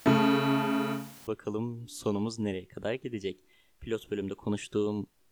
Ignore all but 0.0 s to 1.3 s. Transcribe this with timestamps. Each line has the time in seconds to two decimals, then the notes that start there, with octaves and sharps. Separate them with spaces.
0.06 C#3 A3